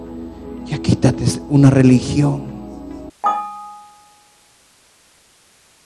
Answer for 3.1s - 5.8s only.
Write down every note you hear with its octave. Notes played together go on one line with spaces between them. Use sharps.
G#5 D#6